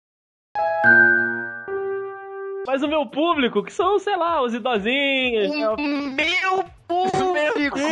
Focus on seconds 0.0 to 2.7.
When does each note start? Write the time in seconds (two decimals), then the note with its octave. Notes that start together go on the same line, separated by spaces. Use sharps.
0.55 E5 G#5
0.84 A#2 F#6 G6
1.68 G4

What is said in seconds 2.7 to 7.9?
Mas o meu público, que são, sei lá, os idosinhos. O meu público!